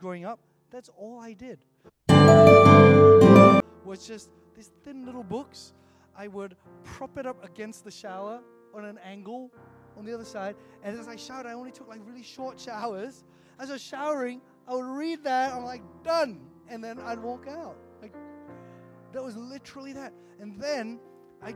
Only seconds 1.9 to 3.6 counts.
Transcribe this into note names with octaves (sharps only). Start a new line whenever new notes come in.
G2 D3 C4 D5
E5
D5
G2 D3 C4
A2 G3 C4 C5
D5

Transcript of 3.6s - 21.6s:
Was just these thin little books. I would prop it up against the shower on an angle on the other side. And as I showered, I only took like really short showers. As I was showering, I would read that, I'm like, done. And then I'd walk out. Like, that was literally that. And then I,